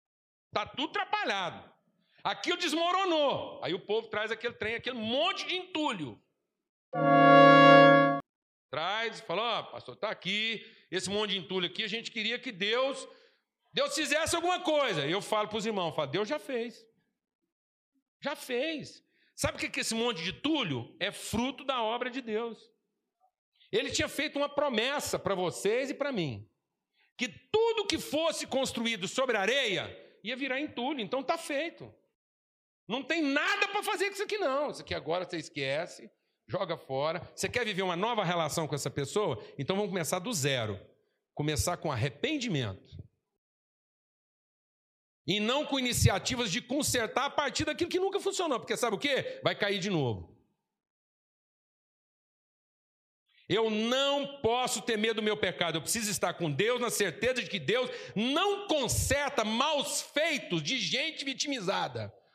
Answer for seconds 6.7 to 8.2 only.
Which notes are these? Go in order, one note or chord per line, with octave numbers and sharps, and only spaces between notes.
D#3 A#3 C#4 C5 C#5 F5